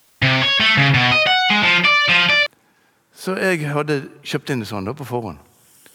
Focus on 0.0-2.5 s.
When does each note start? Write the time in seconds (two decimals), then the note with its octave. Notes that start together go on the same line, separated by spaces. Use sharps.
0.22 C3
0.42 C#5
0.60 A3
0.77 C#3
0.94 B2
1.11 D#5
1.27 F#5
1.50 G#3
1.63 F3
1.84 D5
2.08 F3
2.29 D5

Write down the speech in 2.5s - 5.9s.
Så jeg hadde kjøpt inn det sånn da på forhånd.